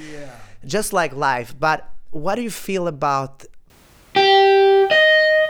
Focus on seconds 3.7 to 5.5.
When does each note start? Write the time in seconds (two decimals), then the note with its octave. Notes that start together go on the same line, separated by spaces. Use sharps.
4.16 G4
4.91 D#5